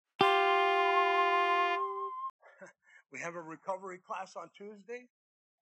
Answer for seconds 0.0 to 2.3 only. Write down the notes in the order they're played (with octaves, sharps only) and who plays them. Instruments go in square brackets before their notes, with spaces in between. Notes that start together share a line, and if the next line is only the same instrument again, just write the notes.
[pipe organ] F4 [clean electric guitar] G4 [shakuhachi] C6